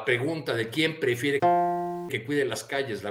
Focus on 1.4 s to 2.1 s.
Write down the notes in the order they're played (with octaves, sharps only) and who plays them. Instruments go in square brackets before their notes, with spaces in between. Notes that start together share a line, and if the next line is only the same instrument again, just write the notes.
[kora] F3